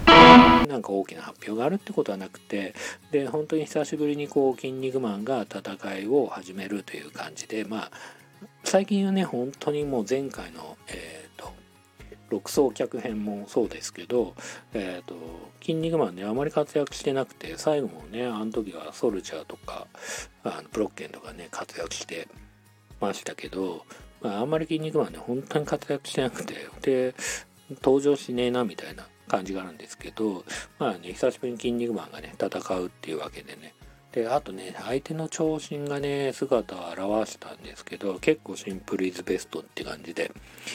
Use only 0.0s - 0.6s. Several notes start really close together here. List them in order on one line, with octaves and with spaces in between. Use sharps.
E4 A#4 B4 B3